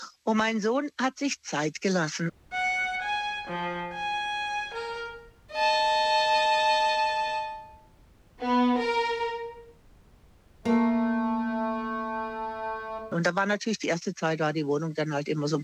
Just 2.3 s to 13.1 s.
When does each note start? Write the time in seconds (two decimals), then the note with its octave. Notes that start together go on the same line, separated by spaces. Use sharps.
2.53 F#5
3.02 G#5
3.48 F3
3.94 G#5
4.74 A#4
5.52 D#5 A5
8.40 B3
8.77 A#4
10.65 A3 A#3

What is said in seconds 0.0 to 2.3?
Und mein Sohn hat sich Zeit gelassen.